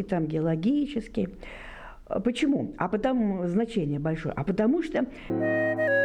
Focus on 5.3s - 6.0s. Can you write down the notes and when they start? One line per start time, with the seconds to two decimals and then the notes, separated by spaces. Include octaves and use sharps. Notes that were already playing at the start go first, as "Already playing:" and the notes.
Already playing: A2 F#3 C4 F#4
5.40 D#5
5.77 D#5
5.88 C#5